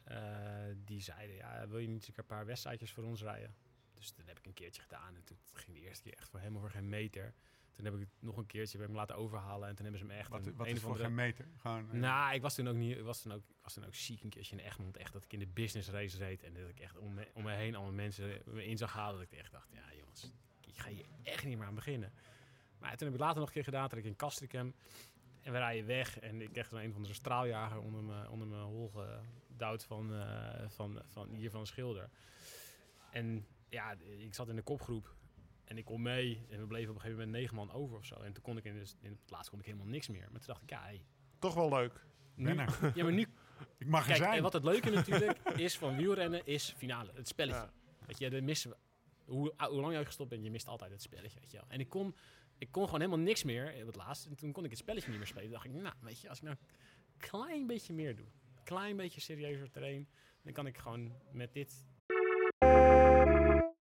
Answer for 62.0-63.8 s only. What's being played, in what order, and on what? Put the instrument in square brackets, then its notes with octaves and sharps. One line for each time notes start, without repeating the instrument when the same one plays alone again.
[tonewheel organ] F#4 A4
[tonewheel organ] D2 F4 G#4 [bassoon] C4
[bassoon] E4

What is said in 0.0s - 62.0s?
Eh, die zeiden, ja, wil je niet een paar wedstrijdjes voor ons rijden? Dus dat heb ik een keertje gedaan. En toen ging de eerste keer echt voor helemaal voor geen meter. Toen heb ik het nog een keertje bij hem laten overhalen. En toen hebben ze me echt wat, een, wat een is voor andere... geen meter? Gewoon, eh, Nou, ik was toen ook niet. Ik was toen ook, ik was toen ook ziek een keertje in Egmond. Echt dat ik in de business race reed. En dat ik echt om me, om me heen allemaal mensen me in zag halen. Dat ik echt dacht, ja jongens, ik ga hier echt niet meer aan beginnen. Maar toen heb ik later nog een keer gedaan. Dat ik in Castricum. En we rijden weg. En ik kreeg dan een van de straaljager onder me, onder mijn hol gedouwd van, eh, van, van hier van Schilder. En ja, ik zat in de kopgroep. En ik kon mee en we bleven op een gegeven moment negen man over of zo. En toen kon ik in, de, in het laatst kon ik helemaal niks meer. Maar toen dacht ik, ja, hey, Toch wel leuk. nu, ja, maar nu Ik mag er Kijk, zijn. en wat het leuke natuurlijk is van wielrennen, is finale. Het spelletje. Ja. Weet je, de missen we. Hoe, hoe lang je ook gestopt bent, je mist altijd het spelletje. Weet je wel. En ik kon, ik kon gewoon helemaal niks meer op het laatst. En toen kon ik het spelletje niet meer spelen. Toen dacht ik, nou, weet je, als ik nou een klein beetje meer doe. Een klein beetje serieuzer train. Dan kan ik gewoon met dit